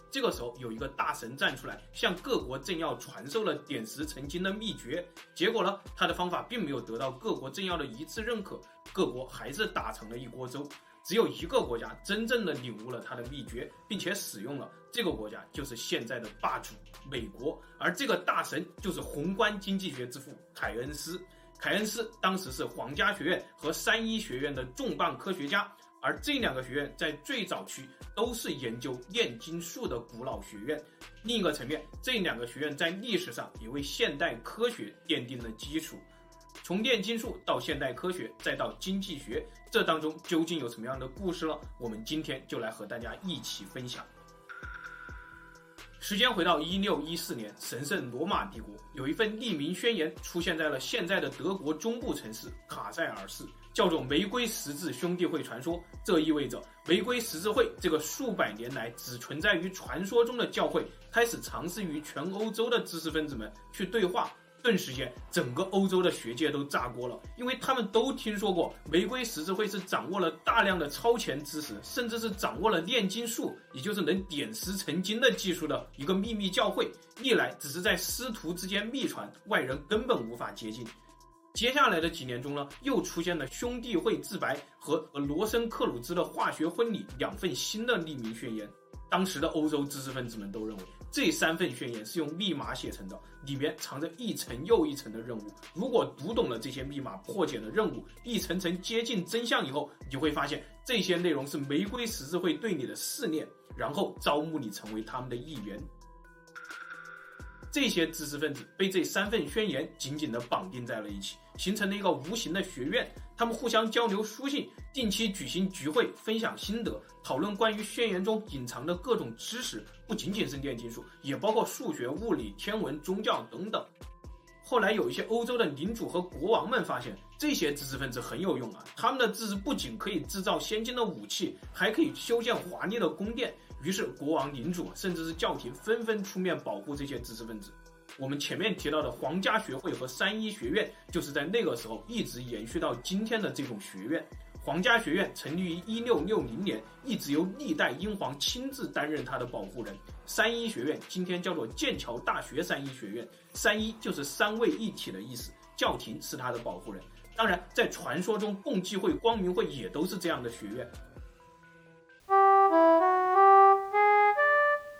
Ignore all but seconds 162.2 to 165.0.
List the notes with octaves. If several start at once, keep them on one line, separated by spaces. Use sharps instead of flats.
G4
E4
F#4
G4
G#4
D5